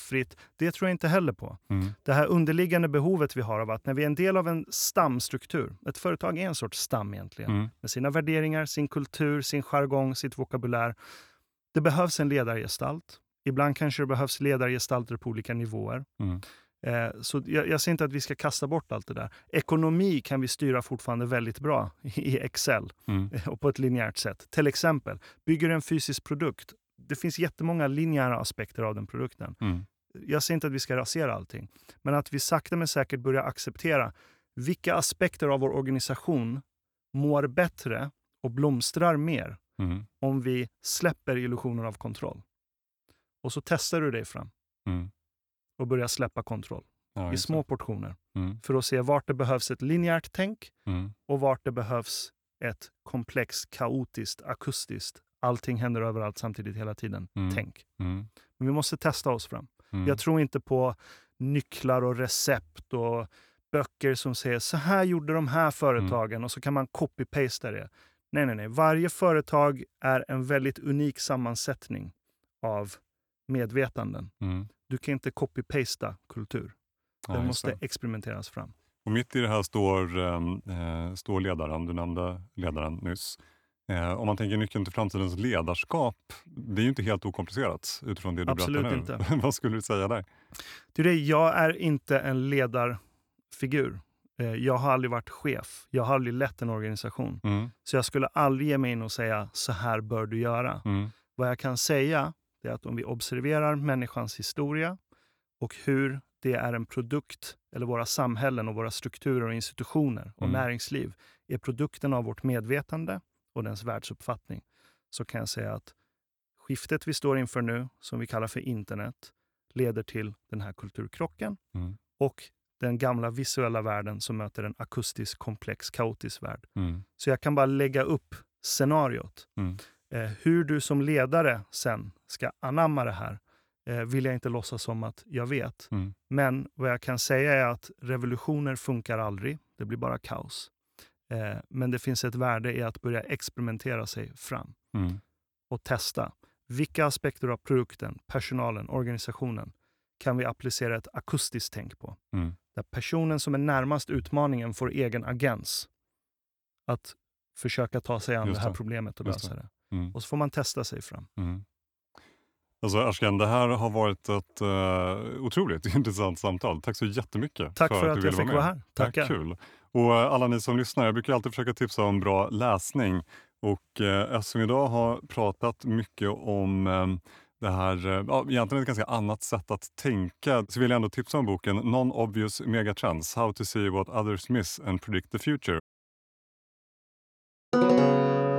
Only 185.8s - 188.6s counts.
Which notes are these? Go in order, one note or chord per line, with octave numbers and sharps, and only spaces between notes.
B3
F#3
B3
C#3